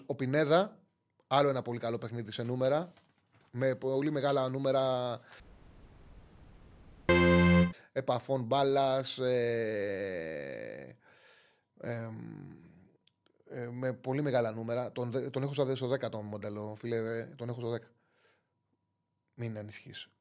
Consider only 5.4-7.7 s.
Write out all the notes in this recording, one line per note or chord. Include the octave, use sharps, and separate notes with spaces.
F2 F3 C5 C7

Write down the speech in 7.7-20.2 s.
επαφών μπάλας. Ε, ε, με πολύ μεγάλα νούμερα. Τον, τον έχω στο 10 το μοντέλο, φίλε. Τον έχω στο 10. Μην ανησυχείς.